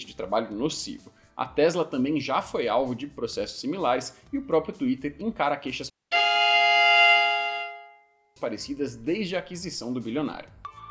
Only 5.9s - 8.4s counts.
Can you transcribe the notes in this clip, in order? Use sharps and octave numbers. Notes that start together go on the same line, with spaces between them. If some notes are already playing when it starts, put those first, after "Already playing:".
G#4 F5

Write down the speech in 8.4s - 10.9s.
parecidas desde a aquisição do bilionário.